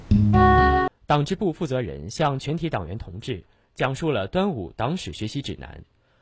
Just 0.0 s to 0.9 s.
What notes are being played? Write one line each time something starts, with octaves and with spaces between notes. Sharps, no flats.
G#2
C#2 F#4
C#3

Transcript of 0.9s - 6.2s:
党支部负责人向全体党员同志讲述了端午党史学习指南。